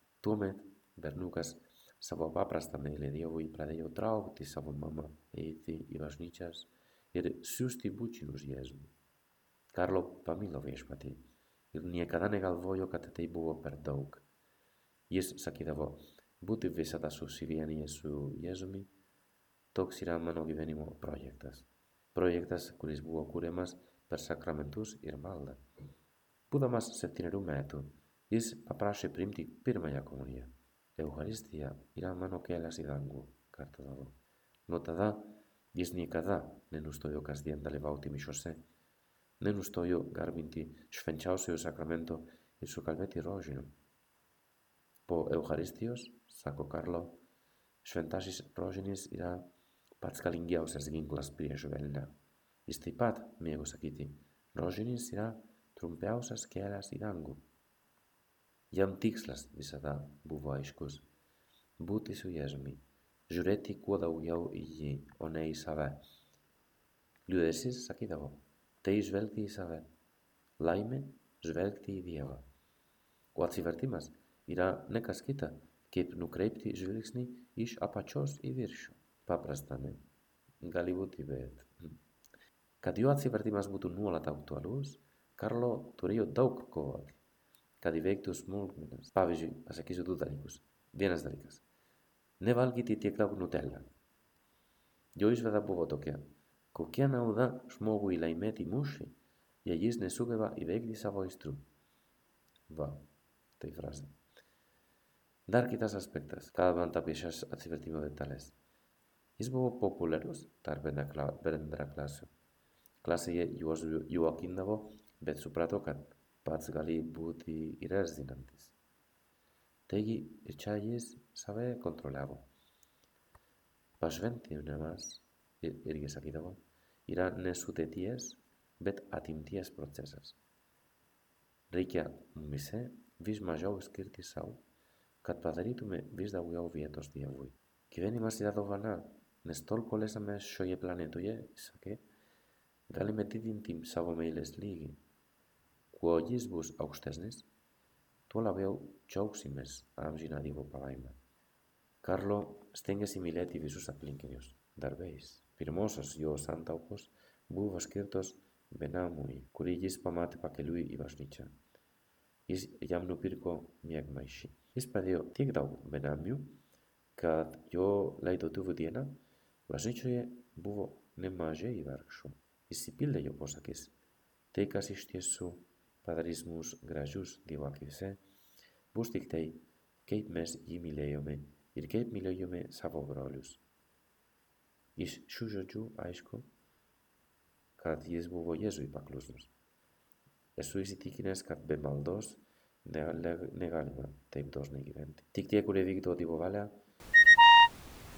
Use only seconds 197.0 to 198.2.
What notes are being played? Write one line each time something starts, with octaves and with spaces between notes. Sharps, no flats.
A#6
A#6
A#5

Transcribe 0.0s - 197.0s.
Tuomet bernukas savo paprastą meilę Dievui pradėjo traukti savo mamą, eiti į bažnyčias ir siūsti bučinus Jėzui. Karlo pamilo viešpatį ir niekada negalvojo, kad tai buvo per daug. Jis sakydavo, būti visada susivienyje su Jėzumi, toks yra mano gyvenimo projektas. Projektas, kuris buvo kuriamas per sakramentus ir maldą. Būdamas septynerių metų, jis paprašė priimti pirmąją komuniją. Euharistija yra mano kelias į dangų, kartodavo. Nuo tada jis niekada nenustojo kasdien dalyvauti mišiose, nenustojo garbinti švenčiausiojo sakramento ir sukalbėti rožinių. Po Euharistijos sako Karlo, šventasis rožinis yra pats galingiausias ginklas prieš velnę. Jis taip pat mėgo sakyti, rožinis yra trumpiausias kelias į dangų. Jam tikslas visada buvo aiškus- būti su Jėzumi, žiūrėti kuo daugiau į jį, o ne į save. Liudesis sakydavo, tai žvelgti į save, laimė žvelgti į Dievą. O atsivertimas yra ne kas kita, kaip nukreipti žvilgsnį iš apačios į viršų. Paprastame. Gali būti, bet. Kad jo atsivertimas būtų nuolat aktualus, Karlo turėjo daug kovoti, kad įveiktų smulkmenas. Pavyzdžiui, pasakysiu du dalykus. Vienas dalykas. Nevalgyti tiek daug Nutella. Jo išvada buvo tokia. Kokia nauda žmogui laimėti mūšį, jei jis nesugeba įveikti savo aistrų? Va, tai frazė. dar quitas aspectas, cada banda pixas a divertimo dentales. Is bobo populeros, dar benda, cla benda clase. Clase ye juos joakin bet supratokat, patz gali buti irares dinantiz. Tegi, echayes sabe, kontrolavo. Pas venti, une mas, e, irgesaki dago, ira nesute bet atimties procesas. Rikia, mise, vis majau eskirti sau, kad padarytume vis daugiau vietos Dievui. Gyvenimas yra dovana, nes tol kol esame šioje planetoje, sakė, galime didinti savo meilės lygį. Kuo jis bus aukštesnis, tuo labiau džiaugsimės amžiną Dievo palaimą. Carlo stengėsi mylėti visus aplinkinius darbais. Pirmosios jo santaupos buvo skirtos Benamui, kurį jis pamatė pakeliui į bažnyčią. Jis jam nupirko miegmaišį. Jis padėjo tiek daug benamių, kad jo laidotuvų dieną bažnyčioje buvo nemažai vargšų. Įsipildė jo posakis. Tai, kas iš tiesų padarys mus gražius Dievo akise, bus tik tai, kaip mes jį mylėjome ir kaip mylėjome savo brolius. Iš šių žodžių aišku, kad jis buvo Jėzui paklusnus. Esu įsitikinęs, kad be maldos negalima taip dažnai gyventi. Tik tie, kurie vykdo Dievo valią,